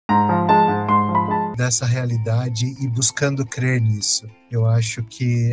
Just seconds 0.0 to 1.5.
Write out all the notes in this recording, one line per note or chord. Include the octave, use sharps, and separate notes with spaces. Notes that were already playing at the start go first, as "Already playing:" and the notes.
G#2 A#5
F3
G#3 A5
G#2
G#2 C6
F3
B5
G#3 A5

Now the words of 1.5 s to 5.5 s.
dessa realidade e buscando crer nisso. Eu acho que